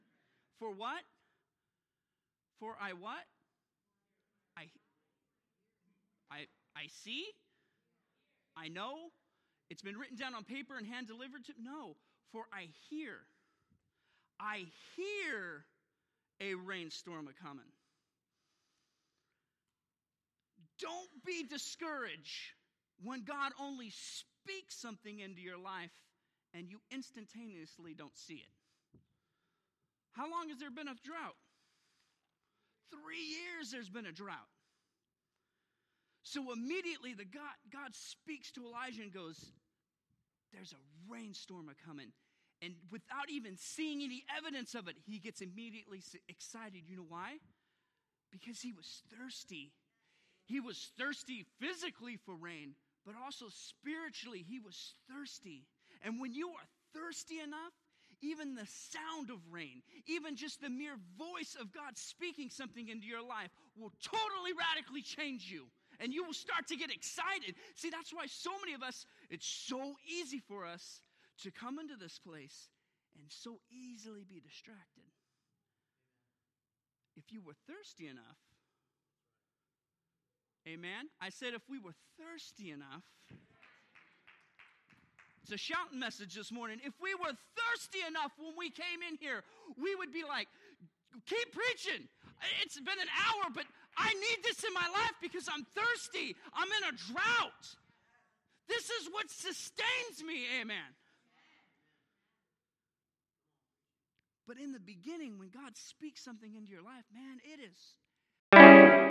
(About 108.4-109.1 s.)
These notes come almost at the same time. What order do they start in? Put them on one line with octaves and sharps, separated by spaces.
G3 E4 C#4 G#4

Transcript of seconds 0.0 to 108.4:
for what? For I what? I I I see? I know? It's been written down on paper and hand delivered to no, for I hear. I hear a rainstorm a coming. Don't be discouraged when God only speaks something into your life and you instantaneously don't see it. How long has there been a drought? Three years there's been a drought. So immediately the God, God speaks to Elijah and goes, There's a rainstorm a coming. And without even seeing any evidence of it, he gets immediately excited. You know why? Because he was thirsty. He was thirsty physically for rain, but also spiritually, he was thirsty. And when you are thirsty enough, even the sound of rain, even just the mere voice of God speaking something into your life will totally radically change you. And you will start to get excited. See, that's why so many of us, it's so easy for us to come into this place and so easily be distracted. If you were thirsty enough, amen? I said, if we were thirsty enough, it's a shouting message this morning. If we were thirsty enough when we came in here, we would be like, keep preaching. It's been an hour, but I need this in my life because I'm thirsty. I'm in a drought. This is what sustains me. Amen. But in the beginning, when God speaks something into your life, man, it is.